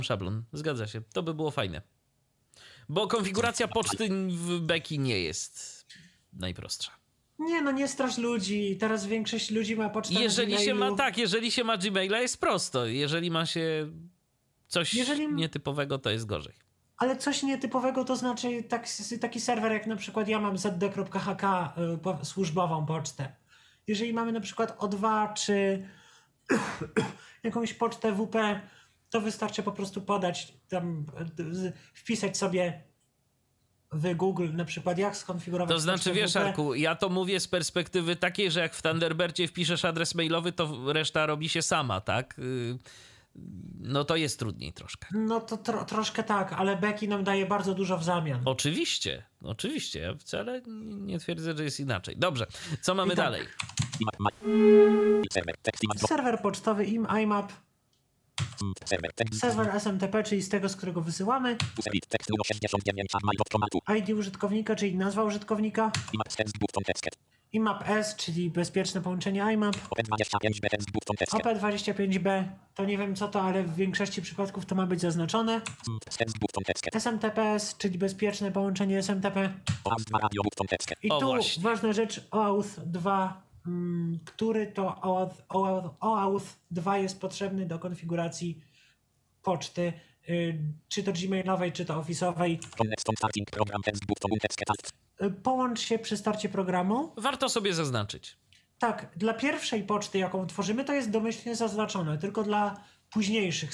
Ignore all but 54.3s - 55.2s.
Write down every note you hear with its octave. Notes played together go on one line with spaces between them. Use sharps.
A3 G#4